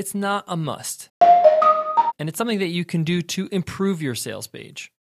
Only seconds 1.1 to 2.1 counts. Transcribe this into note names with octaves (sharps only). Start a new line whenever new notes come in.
F5
D#5
D#6
A#5